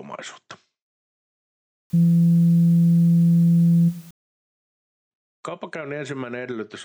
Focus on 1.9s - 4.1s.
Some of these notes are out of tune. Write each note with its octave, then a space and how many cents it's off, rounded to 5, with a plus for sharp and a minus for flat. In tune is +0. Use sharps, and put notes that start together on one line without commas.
E3 +45